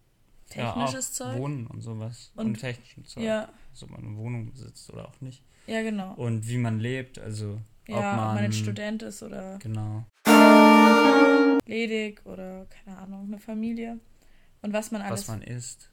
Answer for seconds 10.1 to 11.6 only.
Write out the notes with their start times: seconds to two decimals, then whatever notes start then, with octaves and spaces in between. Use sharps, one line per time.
10.27 A3 D4 A#4 D#5 F5 F#5
11.05 C#4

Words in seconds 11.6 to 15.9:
ledig oder keine Ahnung, eine Familie. Und was man alles Was man isst.